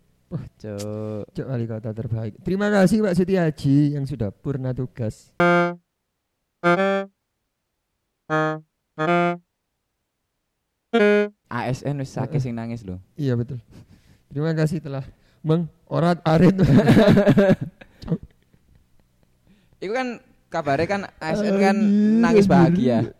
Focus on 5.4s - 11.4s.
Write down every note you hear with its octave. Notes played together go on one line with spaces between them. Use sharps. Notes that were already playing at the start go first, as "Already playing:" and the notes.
Already playing: F3
F3
G3
D#3
D#3
F3
A#3
G#3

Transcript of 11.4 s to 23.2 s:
ASN wis sing nangis lho. Iya betul. Terima kasih telah mengorat arit. Iku kan kabare kan ASN kan nangis bahagia.